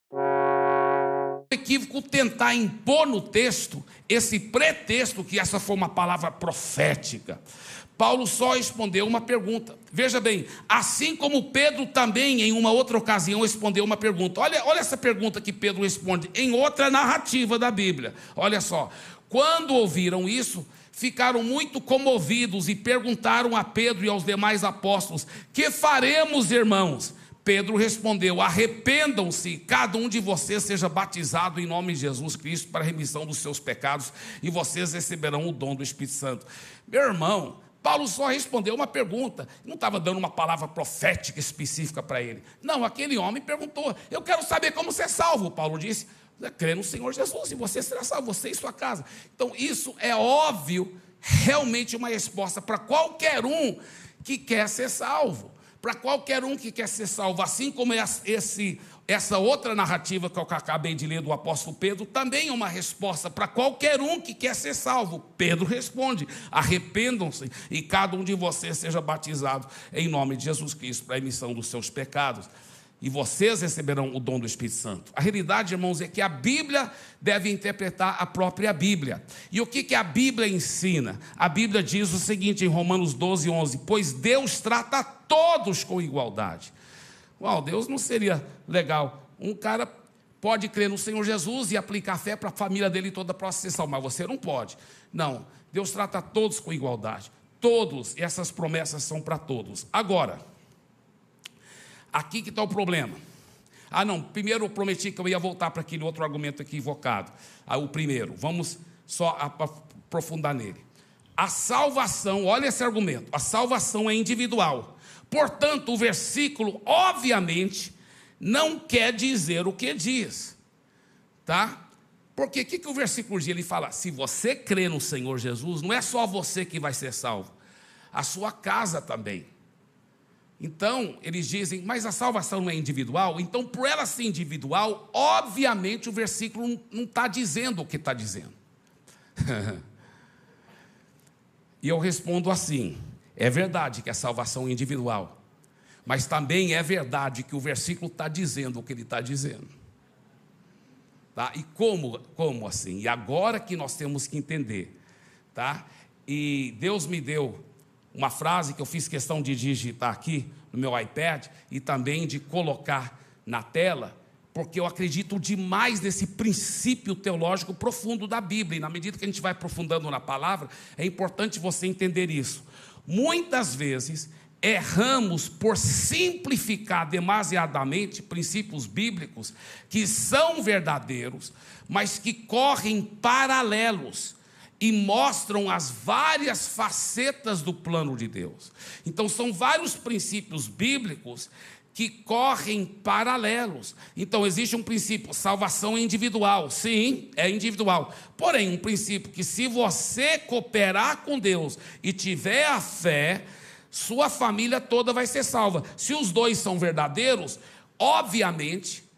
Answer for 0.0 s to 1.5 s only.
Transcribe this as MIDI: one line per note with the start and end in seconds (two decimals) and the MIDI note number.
0.14 1.35 49
0.14 1.35 66